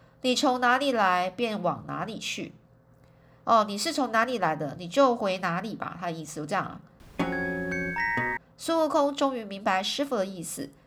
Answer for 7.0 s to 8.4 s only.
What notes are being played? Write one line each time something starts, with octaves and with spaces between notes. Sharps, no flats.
F2 F#3 C#4
G#6
G6 C#7
A#5 A#6 B6
B2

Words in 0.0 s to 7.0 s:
你从哪里来，便往哪里去。”哦，你是从哪里来的，你就回哪里吧。他的意思就这样啊。